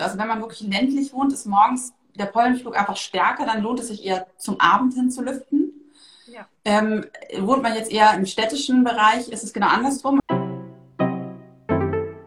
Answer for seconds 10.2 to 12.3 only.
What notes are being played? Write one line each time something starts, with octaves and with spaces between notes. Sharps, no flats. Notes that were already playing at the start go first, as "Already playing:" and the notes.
C3 F#3 C4 E4 B5
C3 F#3 C4 E4 D#5
F#2 D#3 A3 C4 E4 A4
G4
A4